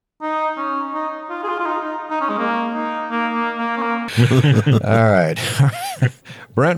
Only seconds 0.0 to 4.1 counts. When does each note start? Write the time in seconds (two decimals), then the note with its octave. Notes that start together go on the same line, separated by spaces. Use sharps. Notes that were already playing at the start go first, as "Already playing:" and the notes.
0.22 D#4
0.57 C#4
0.94 D#4
1.30 F4
1.44 G#4
1.48 F4
1.60 F4
1.66 D#4
1.84 D#4
2.10 D#4
2.21 C#4
2.29 G#3
2.38 A#3
2.74 D#4
3.11 A#3
3.34 A#3
3.58 A#3
3.77 C#4
3.82 A#3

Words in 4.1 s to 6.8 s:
All right. Brent,